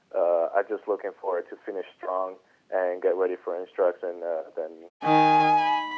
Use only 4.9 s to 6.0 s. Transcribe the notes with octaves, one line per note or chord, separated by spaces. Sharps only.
D#3 G#5
B5